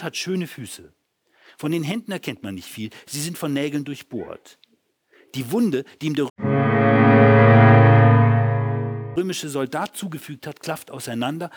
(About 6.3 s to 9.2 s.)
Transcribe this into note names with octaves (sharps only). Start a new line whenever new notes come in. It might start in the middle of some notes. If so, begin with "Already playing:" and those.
A2 C#3 A#3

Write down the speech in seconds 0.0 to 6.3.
hat schöne Füße. Von den Händen erkennt man nicht viel, sie sind von Nägeln durchbohrt. Die Wunde, die ihm der